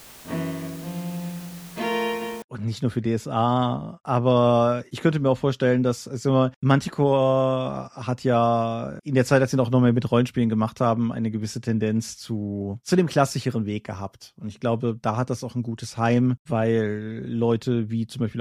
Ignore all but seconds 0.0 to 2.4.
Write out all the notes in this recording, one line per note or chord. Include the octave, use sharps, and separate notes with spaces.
F#2 E3
F3
A3 F4 A#4